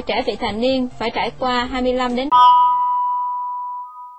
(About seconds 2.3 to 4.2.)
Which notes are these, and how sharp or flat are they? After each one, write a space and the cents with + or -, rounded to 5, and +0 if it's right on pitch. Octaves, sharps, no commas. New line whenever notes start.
B5 +0 D#6 +0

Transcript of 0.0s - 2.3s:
trẻ vị thành niên phải trải qua 25 đến